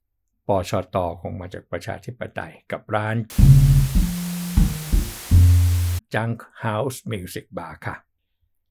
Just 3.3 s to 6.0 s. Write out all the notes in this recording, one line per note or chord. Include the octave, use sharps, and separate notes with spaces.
E1 C#3
F3
D#3
F4
F2